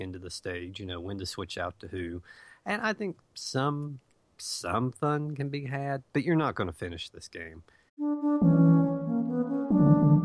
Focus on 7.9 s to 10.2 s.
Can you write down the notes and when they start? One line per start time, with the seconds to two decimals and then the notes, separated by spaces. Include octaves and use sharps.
7.98 D4
8.21 D4
8.42 E3 C#4
9.06 A#3
9.27 B3
9.48 C#4
9.70 F#3 D4
9.80 D3
9.86 E3
10.02 D3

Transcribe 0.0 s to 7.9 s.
into the stage, you know, when to switch out to who. And I think some some fun can be had, but you're not going to finish this game.